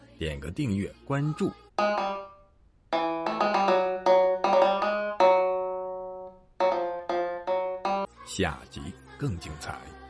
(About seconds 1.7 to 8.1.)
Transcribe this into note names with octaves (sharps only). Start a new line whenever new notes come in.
G#3
G3
E3
A3
G#3
G3
F#3
F#3
G3
F#3
G3
G#3
F#3
F#3
F3
F3
F#3
G3